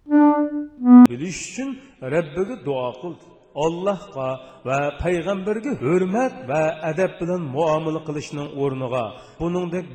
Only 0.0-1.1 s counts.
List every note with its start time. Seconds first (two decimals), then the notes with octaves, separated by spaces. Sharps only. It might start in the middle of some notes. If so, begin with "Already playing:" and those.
0.08 D4
0.80 B3